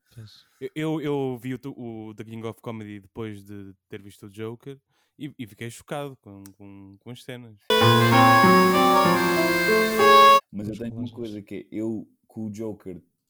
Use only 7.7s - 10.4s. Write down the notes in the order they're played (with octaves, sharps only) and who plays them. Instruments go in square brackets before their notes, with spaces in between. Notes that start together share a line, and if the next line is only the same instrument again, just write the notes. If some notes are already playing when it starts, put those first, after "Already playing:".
Already playing: [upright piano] A3 [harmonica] B4
[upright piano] A#2
[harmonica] C5
[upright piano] C4 [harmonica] A#4 C#5
[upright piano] F#3
[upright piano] C4 [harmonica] D5
[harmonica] A#4 C#5
[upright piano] F3
[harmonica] C5
[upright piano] E4
A3
[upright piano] G#4 [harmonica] C#5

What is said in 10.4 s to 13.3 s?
Mas eu tenho uma coisa que é, eu com o Joker,